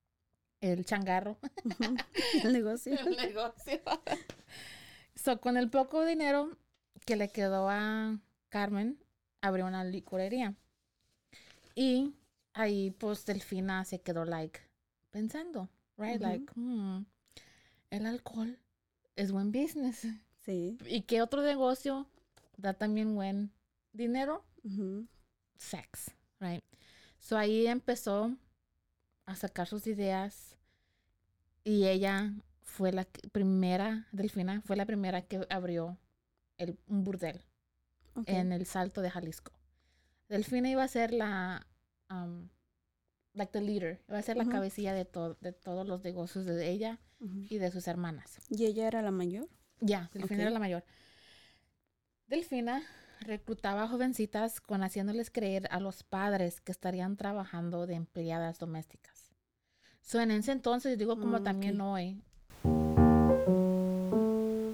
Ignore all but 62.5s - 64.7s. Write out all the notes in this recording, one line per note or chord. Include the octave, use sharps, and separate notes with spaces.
D#2
D#2
C5
F#3
A3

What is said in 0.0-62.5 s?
el changarro. El negocio. el negocio. so, con el poco dinero que le quedó a Carmen, abrió una licorería. Y ahí, pues, Delfina se quedó, like, pensando, right? Like, hmm, el alcohol es buen business. Sí. ¿Y qué otro negocio da también buen dinero? Sex, right? So ahí empezó a sacar sus ideas y ella fue la que- primera, Delfina, fue la primera que abrió el, un burdel en el Salto de Jalisco. Delfina iba a ser la, um, like the leader, iba a ser la Ujú. cabecilla de, to- de todos los negocios de ella Ujú. y de sus hermanas. ¿Y ella era la mayor? Ya, Delfina Ok. era la mayor. Delfina reclutaba jovencitas con haciéndoles creer a los padres que estarían trabajando de empleadas domésticas. So, en ese entonces, digo como también hoy,